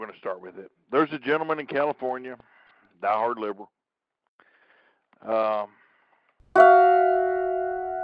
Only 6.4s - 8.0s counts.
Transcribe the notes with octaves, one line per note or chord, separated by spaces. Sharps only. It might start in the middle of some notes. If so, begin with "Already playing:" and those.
F#4 E5 F5